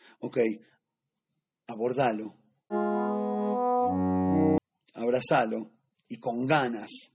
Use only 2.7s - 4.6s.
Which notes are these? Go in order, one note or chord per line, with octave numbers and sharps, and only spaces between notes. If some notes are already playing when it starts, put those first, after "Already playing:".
Already playing: G#3 F4
B3
B3
F#2
D#3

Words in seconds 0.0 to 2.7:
Ok, abordalo,